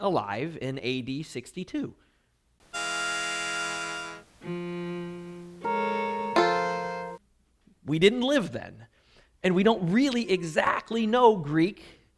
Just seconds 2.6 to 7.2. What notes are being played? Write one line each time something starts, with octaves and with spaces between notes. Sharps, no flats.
E3 G#3 F5
F3
G#3 A4 A#4 C#5
F3 F4 A4 C5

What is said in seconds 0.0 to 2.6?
alive in AD 62.